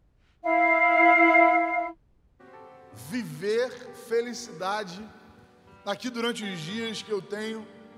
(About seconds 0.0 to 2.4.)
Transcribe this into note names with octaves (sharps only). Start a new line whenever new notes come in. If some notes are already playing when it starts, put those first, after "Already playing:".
E4 F5